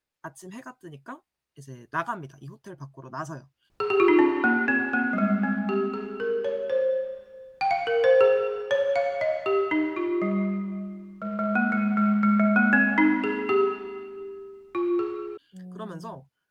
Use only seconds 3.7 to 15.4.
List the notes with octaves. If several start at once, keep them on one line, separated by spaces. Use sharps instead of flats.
G#4
G4
F4
D#4
C#4
A#3
C4
A#3
G3
G#3
C4
G4
G#4
A#4
C#5
C5
G5
F5
A#4
C5
G#4
C#5
F5
D#5
G4
D#4
F4
G3
G#3
G#3
A#3
G#3
G#3
G#3
G#3
A#3
C4
D#4
G#4
G4
F4
G#4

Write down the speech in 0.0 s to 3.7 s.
아침 해가 뜨니까 이제 나갑니다. 이 호텔 밖으로 나서요.